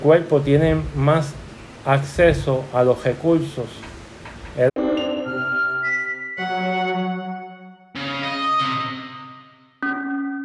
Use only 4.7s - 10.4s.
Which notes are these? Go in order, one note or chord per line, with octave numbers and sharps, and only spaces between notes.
C4 D4
F7
C3 F6
B6
F#3 F#5
C#3
D#5
C3
C#4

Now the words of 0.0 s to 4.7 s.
cuerpo tiene más acceso a los recursos, el